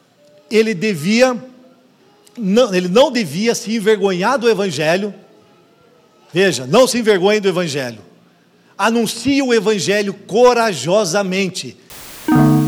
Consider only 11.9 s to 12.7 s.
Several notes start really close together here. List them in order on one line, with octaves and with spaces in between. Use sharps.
D#4 B3 D3 A3